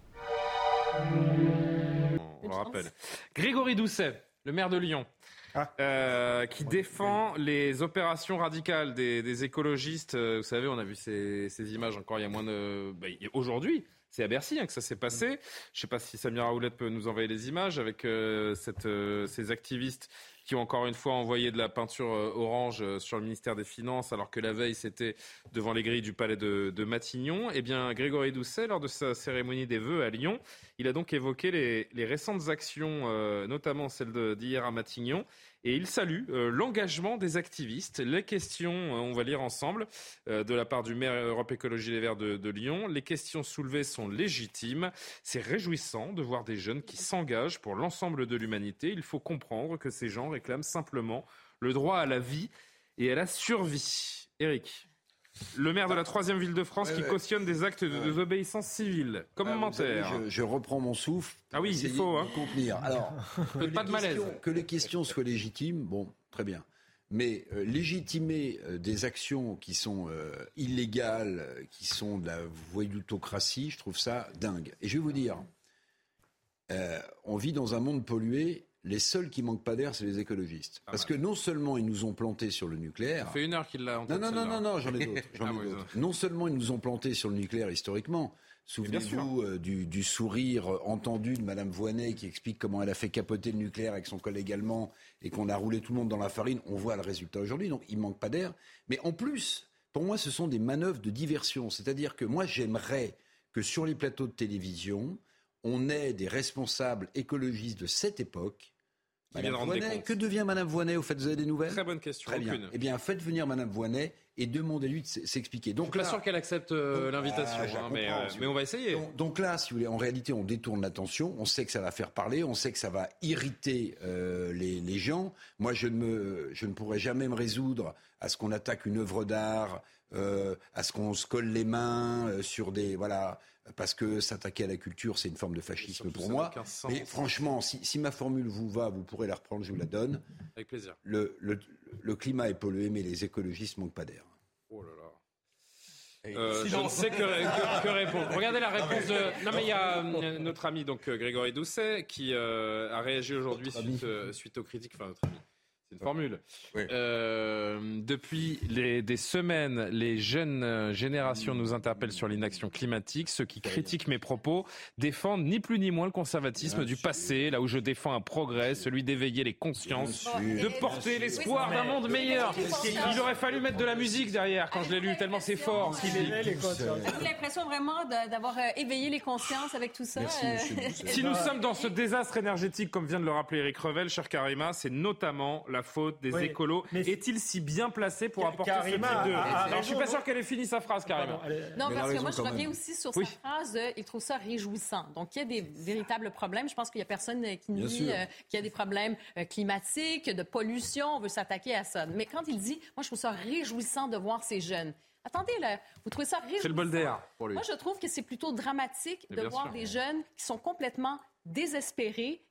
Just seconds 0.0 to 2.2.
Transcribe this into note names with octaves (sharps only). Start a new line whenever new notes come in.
A#4 D5 F#5 G5 B5 D#6
D3 E3